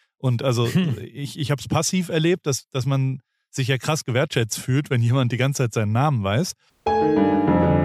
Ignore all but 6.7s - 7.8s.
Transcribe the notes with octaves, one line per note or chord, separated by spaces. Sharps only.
A3 G#5
D#3
G2
G2
F2
D3